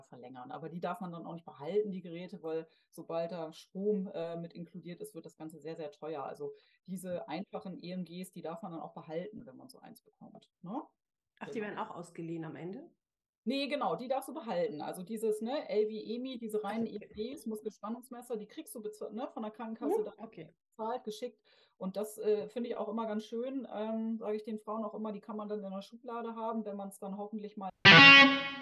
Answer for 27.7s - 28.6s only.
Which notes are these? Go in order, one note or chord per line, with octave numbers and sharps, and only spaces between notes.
G3
E3
C#4